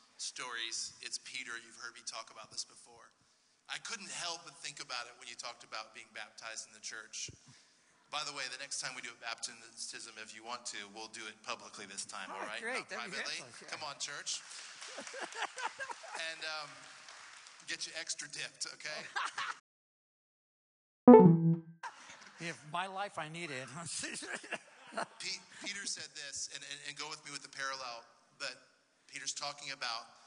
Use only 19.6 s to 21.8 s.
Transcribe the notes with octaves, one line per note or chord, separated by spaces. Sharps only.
B3
A4
F#3
E3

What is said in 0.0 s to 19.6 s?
stories. It's Peter. You've heard me talk about this before. I couldn't help but think about it when you talked about being baptized in the church. By the way, the next time we do a baptism, if you want to, we'll do it publicly this time. All All right, right, great. Not That'd privately. excellent, yeah. Come on, church. and um, get you extra dipped, okay?